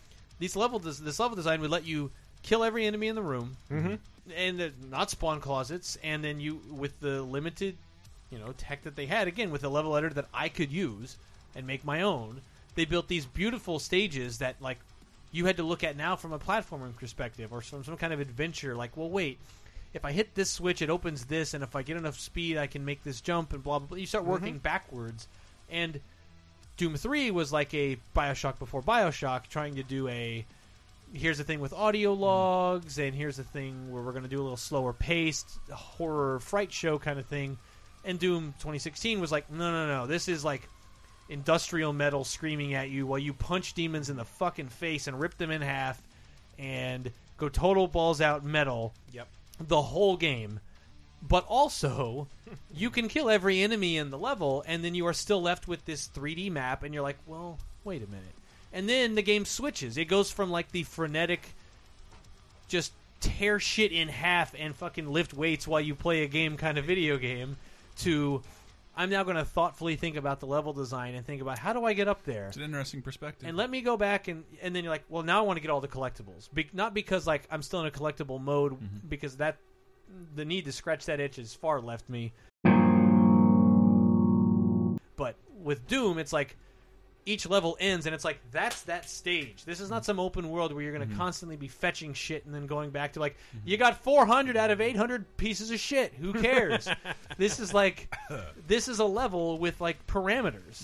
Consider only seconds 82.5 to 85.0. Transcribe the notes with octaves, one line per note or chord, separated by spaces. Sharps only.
G2 A#2 D#3 F3 F#3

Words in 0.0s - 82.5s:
these level des- this level design would let you kill every enemy in the room, Mhm. and not spawn closets, and then you with the limited, you know, tech that they had again with a level editor that I could use and make my own. They built these beautiful stages that like you had to look at now from a platforming perspective or from some kind of adventure. Like, well, wait, if I hit this switch, it opens this, and if I get enough speed, I can make this jump, and blah blah blah. You start working Mhm. backwards, and Doom Three was like a Bioshock before Bioshock, trying to do a here's the thing with audio logs, and here's the thing where we're going to do a little slower paced horror fright show kind of thing. And Doom 2016 was like, no, no, no, this is like industrial metal screaming at you while you punch demons in the fucking face and rip them in half and go total balls out metal. Yep. The whole game. But also, you can kill every enemy in the level, and then you are still left with this 3D map, and you're like, well, wait a minute. And then the game switches. It goes from like the frenetic, just tear shit in half and fucking lift weights while you play a game kind of video game to I'm now going to thoughtfully think about the level design and think about how do I get up there. It's an interesting perspective. And let me go back and and then you're like, well, now I want to get all the collectibles. Be- not because like I'm still in a collectible mode mm-hmm. because that the need to scratch that itch is far left me.